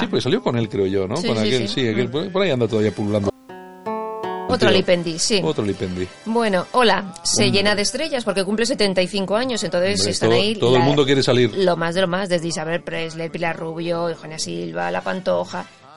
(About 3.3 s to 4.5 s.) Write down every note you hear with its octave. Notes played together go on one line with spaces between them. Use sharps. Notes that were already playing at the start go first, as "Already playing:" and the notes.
Already playing: C4
F#3
A3
F#3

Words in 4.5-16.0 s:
Otro. Lipendi, sí. Otro Lipendi. Bueno, hola, se llena de estrellas porque cumple 75 años, entonces Hombre, están todo- ahí. todo el mundo quiere salir. Lo más de lo más, desde Isabel Presley, Pilar Rubio, Eugenia Silva, La Pantoja.